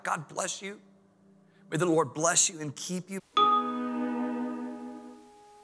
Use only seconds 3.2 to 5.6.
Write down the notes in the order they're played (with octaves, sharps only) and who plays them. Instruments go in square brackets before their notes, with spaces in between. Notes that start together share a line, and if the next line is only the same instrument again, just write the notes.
[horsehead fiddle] B3 D#4 [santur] G#4 [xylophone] D#6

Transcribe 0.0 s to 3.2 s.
God bless you. May the Lord bless you and keep you.